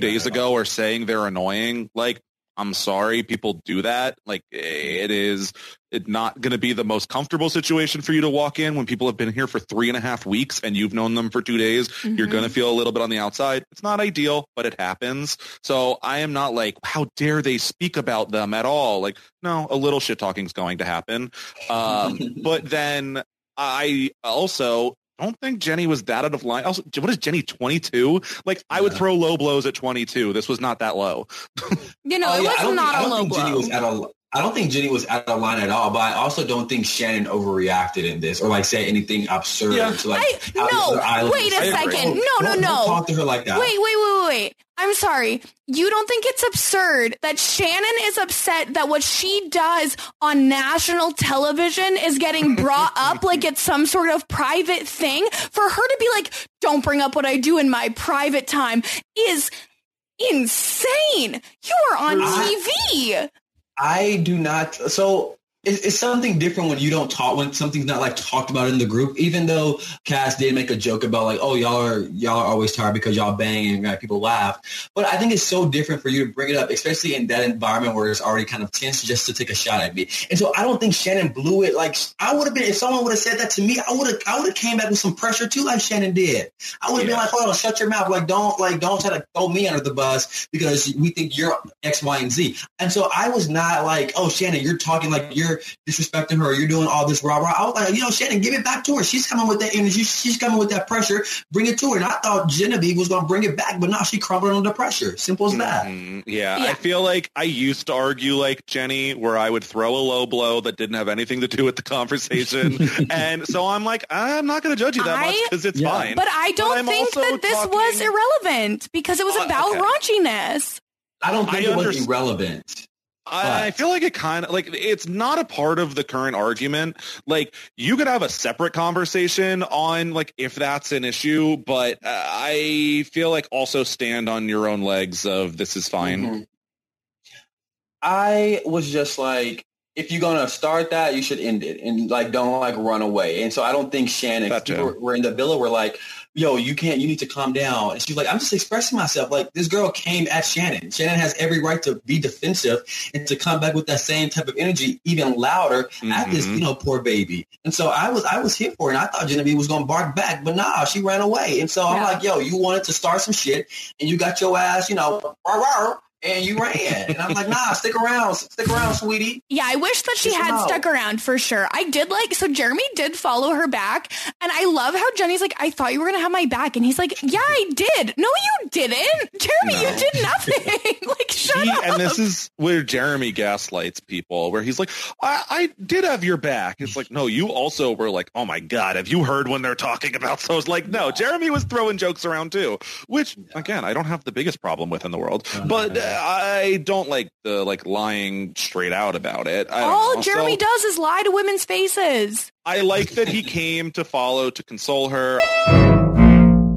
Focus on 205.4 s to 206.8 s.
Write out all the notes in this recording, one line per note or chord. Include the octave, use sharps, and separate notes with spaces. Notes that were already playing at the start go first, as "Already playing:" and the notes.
Already playing: E5
G#1 F#2 C#3 E3
A#1 A#2 F3